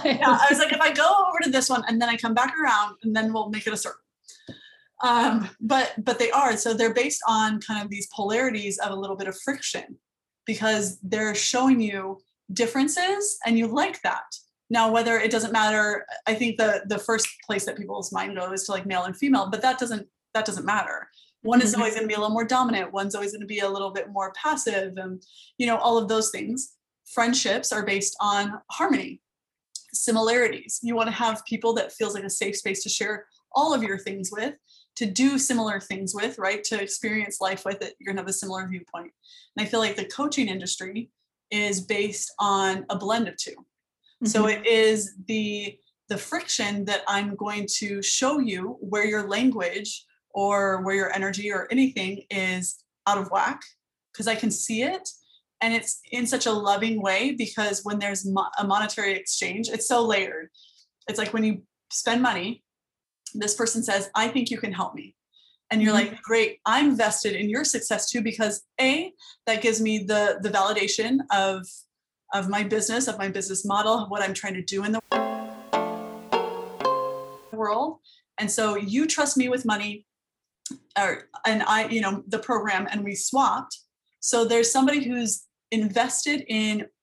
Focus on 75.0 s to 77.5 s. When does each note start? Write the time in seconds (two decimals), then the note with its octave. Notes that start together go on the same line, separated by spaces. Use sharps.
75.12 A3 C4 C#5
75.73 F3 A3 D4
76.32 F#3 A4 A#4
76.80 C#3 C5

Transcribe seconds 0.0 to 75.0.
Yeah, I was like, if I go over to this one and then I come back around and then we'll make it a circle. Um, but but they are. So they're based on kind of these polarities of a little bit of friction because they're showing you differences and you like that. Now, whether it doesn't matter, I think the the first place that people's mind goes to like male and female, but that doesn't that doesn't matter. One is mm-hmm. always going to be a little more dominant. One's always going to be a little bit more passive and you know all of those things. Friendships are based on harmony similarities. You want to have people that feels like a safe space to share all of your things with to do similar things with right to experience life with it you're to have a similar viewpoint and i feel like the coaching industry is based on a blend of 2 mm-hmm. so it is the the friction that i'm going to show you where your language or where your energy or anything is out of whack because I can see it. And it's in such a loving way because when there's mo- a monetary exchange, it's so layered. It's like when you spend money, this person says, I think you can help me. And you're mm-hmm. like, great, I'm vested in your success too, because A, that gives me the, the validation of, of my business, of my business model, of what I'm trying to do in the